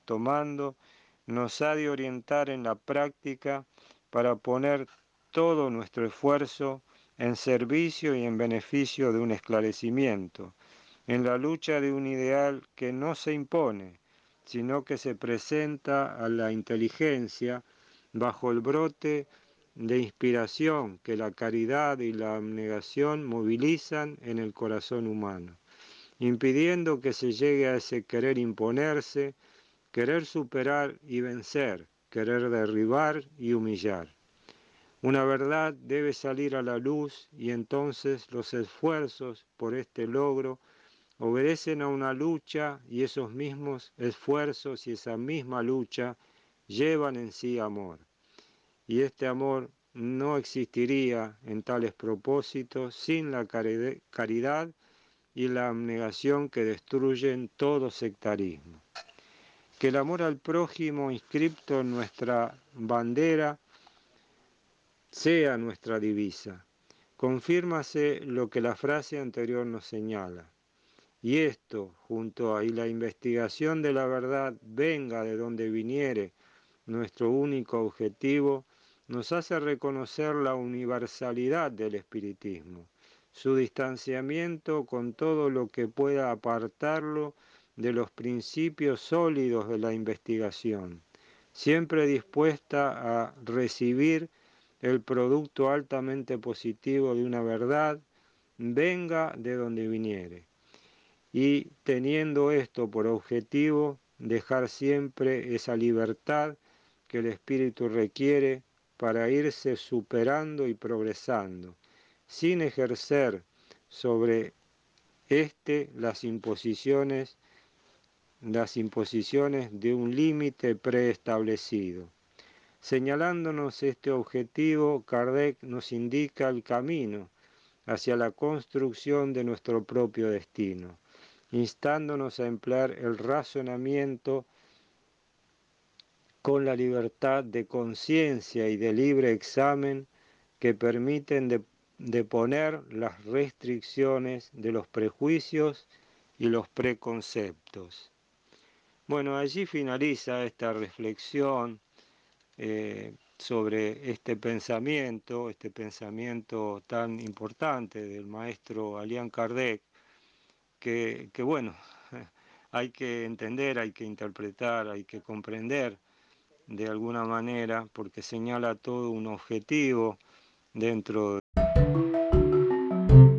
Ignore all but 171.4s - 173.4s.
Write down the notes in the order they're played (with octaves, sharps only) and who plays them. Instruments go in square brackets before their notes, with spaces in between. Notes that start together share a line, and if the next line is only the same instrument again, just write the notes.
[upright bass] E3 [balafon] E5
[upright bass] D3 [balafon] B4
[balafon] E4
E5
[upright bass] D3 [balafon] F#4
[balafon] F#4
C4
F#3
[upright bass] C3 [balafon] A4